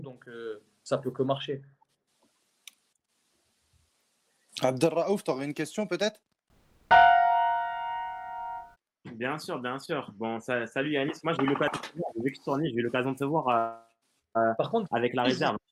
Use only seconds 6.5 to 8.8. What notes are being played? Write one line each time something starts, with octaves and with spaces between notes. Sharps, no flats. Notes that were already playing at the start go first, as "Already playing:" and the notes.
F5 F#5 A#5 F#6